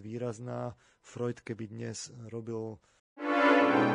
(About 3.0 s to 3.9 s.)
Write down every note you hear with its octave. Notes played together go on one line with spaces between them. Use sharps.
C#4 D4 F4 A4 B4
G#2 B2 G5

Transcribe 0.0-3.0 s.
výrazná. Freud, keby dnes robil